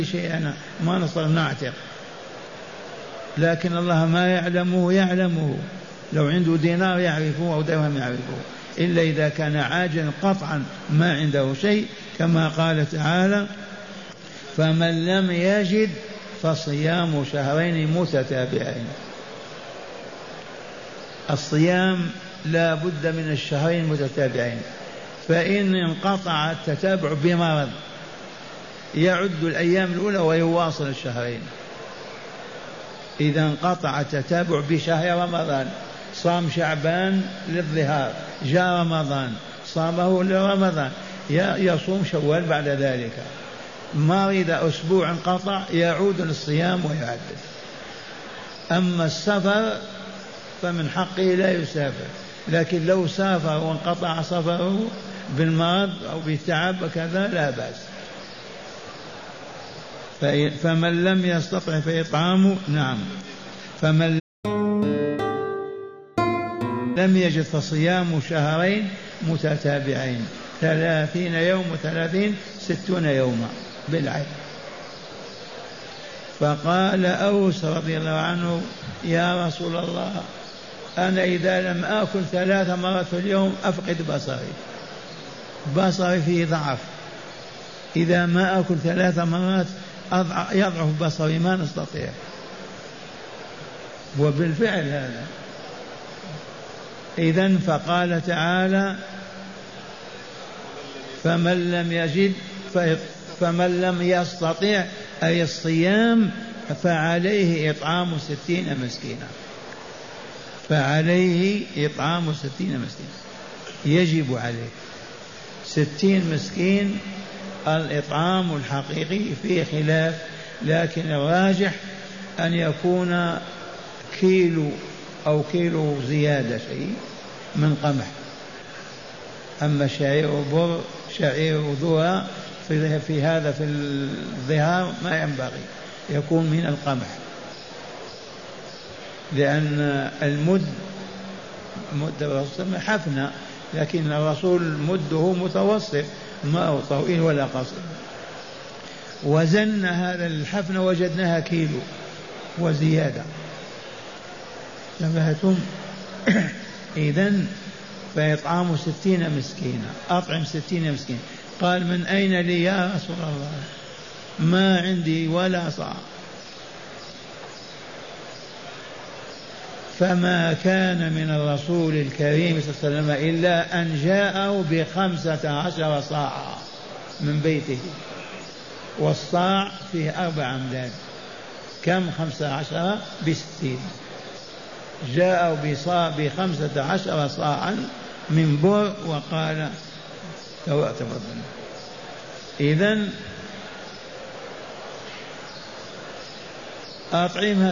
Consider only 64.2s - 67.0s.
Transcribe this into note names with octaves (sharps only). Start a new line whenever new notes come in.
G#3
D3
G4
F4
B2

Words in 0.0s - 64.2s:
شيء أنا ما نصر نعتق. لكن الله ما يعلمه يعلمه. لو عنده دينار يعرفه أو درهم يعرفه. إلا إذا كان عاجلا قطعا ما عنده شيء كما قال تعالى فمن لم يجد فصيام شهرين متتابعين. الصيام لا بد من الشهرين متتابعين فإن انقطع التتابع بمرض يعد الأيام الأولى ويواصل الشهرين. إذا انقطع التتابع بشهر رمضان صام شعبان للظهار جاء رمضان صامه لرمضان يصوم شوال بعد ذلك. مرض أسبوع انقطع يعود للصيام ويعدل. أما السفر فمن حقه لا يسافر. لكن لو سافر وانقطع سفره بالمرض أو بالتعب وكذا لا بأس. فمن لم يستطع فإطعام نعم. فمن